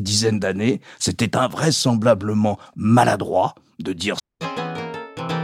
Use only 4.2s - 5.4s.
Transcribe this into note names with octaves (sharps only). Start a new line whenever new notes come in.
C4 C#4 G#4 C5 D5 D#5
E3 B3 G#4 D#5
A#3 A#4
A4
C3 E3
E3 A#3 G4 A4 D5 D#5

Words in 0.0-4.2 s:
dizaines d'années. C'était invraisemblablement maladroit de dire